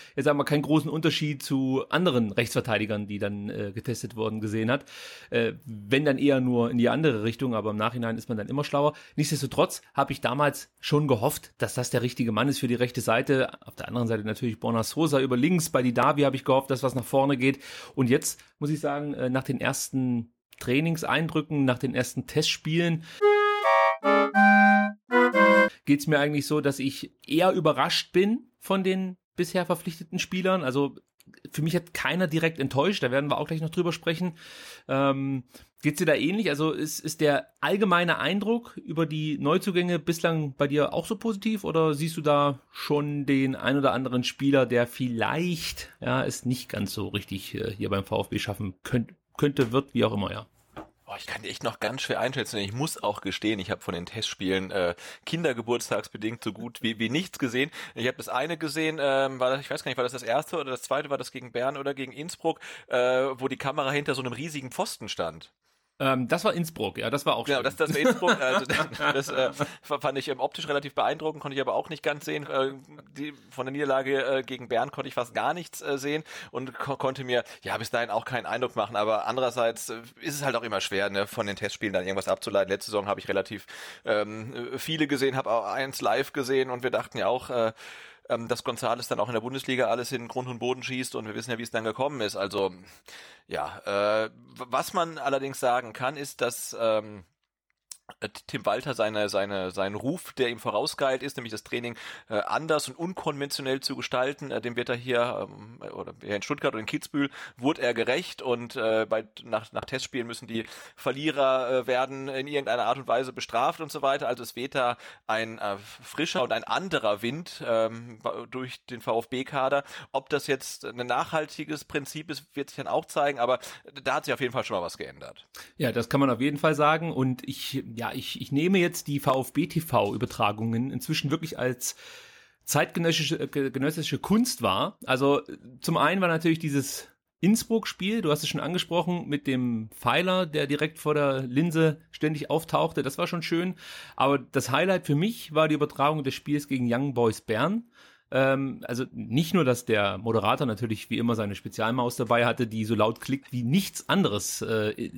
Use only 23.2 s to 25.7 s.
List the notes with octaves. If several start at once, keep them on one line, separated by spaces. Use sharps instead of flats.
G#4
C#5 E5 G5 A#5 C#6 D6
G#3 C#4 G#4 A4 D5
G#3 G5
B3 F4 B4
G3 G#3 E4 F#4 C5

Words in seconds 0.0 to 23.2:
jetzt sagen wir, keinen großen Unterschied zu anderen Rechtsverteidigern, die dann äh, getestet wurden, gesehen hat. Äh, wenn dann eher nur in die andere Richtung, aber im Nachhinein ist man dann immer schlauer. Nichtsdestotrotz habe ich damals schon gehofft, dass das der richtige Mann ist für die rechte Seite. Auf der anderen Seite natürlich Borna Sosa über links. Bei Didavi habe ich gehofft, dass was nach vorne geht. Und jetzt muss ich sagen, äh, nach den ersten Trainingseindrücken, nach den ersten Testspielen